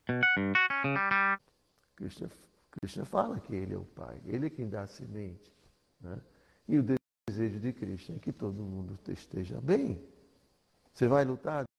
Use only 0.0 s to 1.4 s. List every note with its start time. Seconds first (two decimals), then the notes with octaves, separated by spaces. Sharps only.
0.09 B2
0.23 F#5
0.37 G2
0.55 F#4
0.70 C#4
0.84 C#3
0.96 G3
1.11 G3